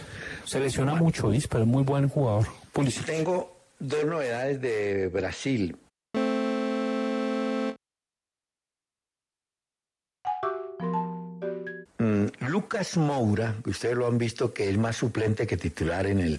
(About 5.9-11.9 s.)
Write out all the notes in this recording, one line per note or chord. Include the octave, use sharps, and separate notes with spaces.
A3 C4
F#5 G#5
F#4 G4 E5 C#6 D6 E6
F3 B3 A#4 C6
A5
B3 F#4 G4 D5
G#6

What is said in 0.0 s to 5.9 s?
Se lesiona mucho, pero es muy buen jugador. Pulisic. Tengo dos novedades de Brasil.